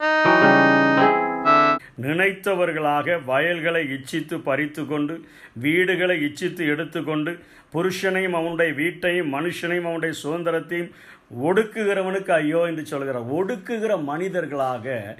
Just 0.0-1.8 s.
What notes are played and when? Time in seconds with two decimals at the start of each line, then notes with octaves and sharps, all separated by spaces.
0.01 D#4
0.25 E3 F#3 G5
0.41 C#3 G3 C#4
0.97 C4 E4 G#4
1.45 D3 E5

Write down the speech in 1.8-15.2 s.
நினைத்தவர்களாக வயல்களை இச்சித்து பறித்து கொண்டு வீடுகளை இச்சித்து எடுத்துக்கொண்டு புருஷனையும் அவனுடைய வீட்டையும் மனுஷனையும் அவனுடைய சுதந்திரத்தையும் ஒடுக்குகிறவனுக்கு ஐயோ என்று சொல்கிறார். ஒடுக்குகிற மனிதர்களாக